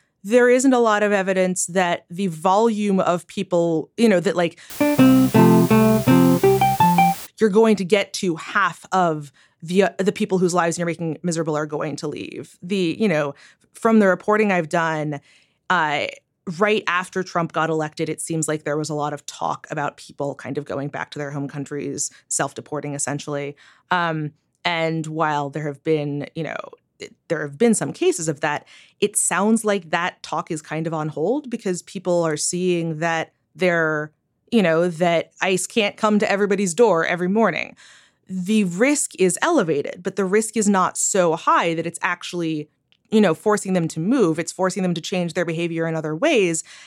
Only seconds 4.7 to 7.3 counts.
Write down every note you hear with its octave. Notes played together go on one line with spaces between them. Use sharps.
D4
C2 C4
C3 F3 A3
C2 A3
C3 F3 C4
C2 G4
G5
C3 F3 A5
G5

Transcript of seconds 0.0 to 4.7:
there isn't a lot of evidence that the volume of people, you know, that like